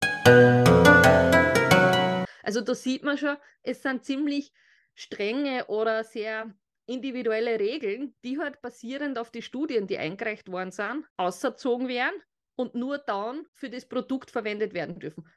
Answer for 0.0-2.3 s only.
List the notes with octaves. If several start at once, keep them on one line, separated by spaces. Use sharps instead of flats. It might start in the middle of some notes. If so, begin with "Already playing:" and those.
G#5
B2
F2
D4
C3
E4
A#4
F#3
B5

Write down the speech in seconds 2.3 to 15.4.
Also da sieht man schon, es sind ziemlich strenge oder sehr individuelle Regeln, die halt basierend auf die Studien, die eingereicht worden sind, ausgezogen werden und nur dann für das Produkt verwendet werden dürfen.